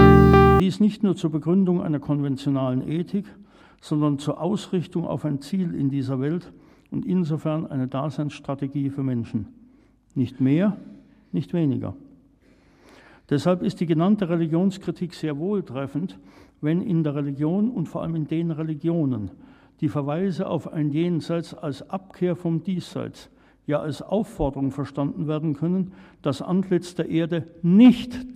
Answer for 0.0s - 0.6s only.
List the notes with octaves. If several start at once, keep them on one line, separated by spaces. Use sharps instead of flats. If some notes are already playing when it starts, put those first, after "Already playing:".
Already playing: D2 C3 F3 A3 D4 G4
G4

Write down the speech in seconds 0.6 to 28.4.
dies nicht nur zur Begründung einer konventionalen Ethik, sondern zur Ausrichtung auf ein Ziel in dieser Welt und insofern eine Daseinsstrategie für Menschen. Nicht mehr, nicht weniger. Deshalb ist die genannte Religionskritik sehr wohltreffend, wenn in der Religion und vor allem in den Religionen die Verweise auf ein Jenseits als Abkehr vom Diesseits, ja als Aufforderung verstanden werden können, das Antlitz der Erde nicht